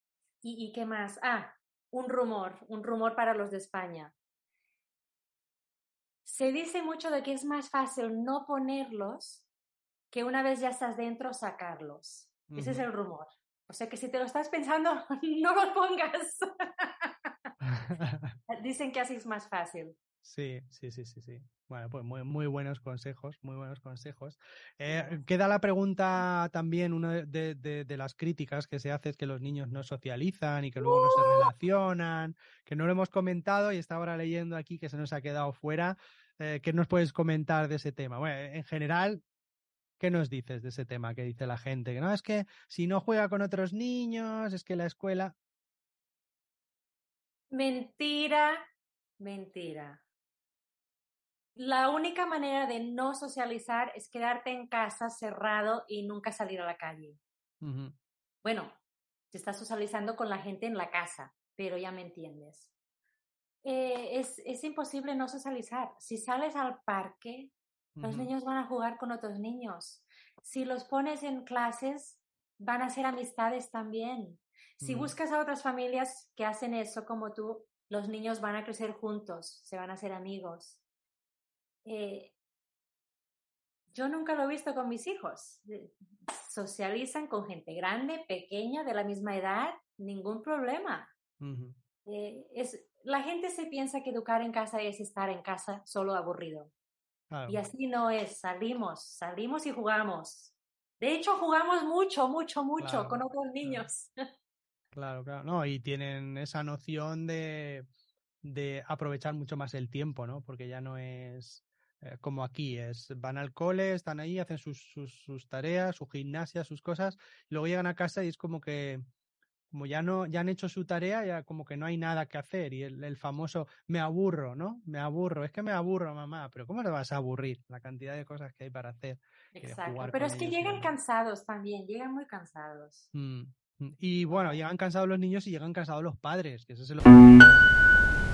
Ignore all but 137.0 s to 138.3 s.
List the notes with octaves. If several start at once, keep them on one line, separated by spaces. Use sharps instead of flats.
B2
F#6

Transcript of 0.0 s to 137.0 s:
¿y, ¿Y qué más? Ah, un rumor, un rumor para los de España. Se dice mucho de que es más fácil no ponerlos que una vez ya estás dentro sacarlos. Ese es el rumor. O sea que si te lo estás pensando, no los pongas. Dicen que así es más fácil. Sí, sí, sí, sí, sí. Bueno, pues muy, muy buenos consejos, muy buenos consejos. Eh, queda la pregunta también, una de, de, las críticas que se hace es que los niños no socializan y que luego no se ¡Uh! relacionan, que no lo hemos comentado y está ahora leyendo aquí que se nos ha quedado fuera. Eh, ¿Qué nos puedes comentar de ese tema? Bueno, en general, ¿Qué nos dices de ese tema que dice la gente? Que no, es que si no juega con otros niños, es que la escuela. Mentira, mentira. La única manera de no socializar es quedarte en casa cerrado y nunca salir a la calle. Bueno, te estás socializando con la gente en la casa, pero ya me entiendes. Eh, es, es imposible no socializar. Si sales al parque, los niños van a jugar con otros niños. Si los pones en clases, van a hacer amistades también. Si buscas a otras familias que hacen eso como tú, los niños van a crecer juntos, se van a hacer amigos. Eh, yo nunca lo he visto con mis hijos. Socializan con gente grande, pequeña, de la misma edad, ningún problema. Eh, es, la gente se piensa que educar en casa es estar en casa solo aburrido. Y así no es, salimos, salimos y jugamos. De hecho, jugamos mucho, mucho, mucho con otros niños. Claro. claro, no, y tienen esa noción de, de aprovechar mucho más el tiempo, ¿no? Porque ya no es eh, como aquí, es van al cole, están ahí, hacen sus, sus, sus tareas, su gimnasia, sus cosas, y luego llegan a casa y es como que como ya no, ya han hecho su tarea, ya como que no hay nada que hacer. Y el, famoso me aburro, ¿no? Me aburro, es que me aburro, mamá, pero ¿cómo te vas a aburrir? La cantidad de cosas que hay para hacer. Exacto, pero es que llegan cansados también, llegan muy cansados. Mm. Y bueno, llegan cansados los niños y llegan cansados los padres, que ese es el